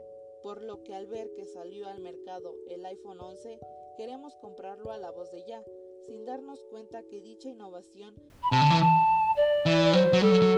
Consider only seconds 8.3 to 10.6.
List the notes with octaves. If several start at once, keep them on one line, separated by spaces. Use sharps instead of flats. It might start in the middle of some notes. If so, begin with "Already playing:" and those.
B5
C3 A5
D3
E3
A5
D5
E3
D5
F#3 C5
F#3
G3 A4
F#3
F#3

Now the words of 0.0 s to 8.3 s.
Por lo que al ver que salió al mercado el iPhone 11, queremos comprarlo a la voz de ya, sin darnos cuenta que dicha innovación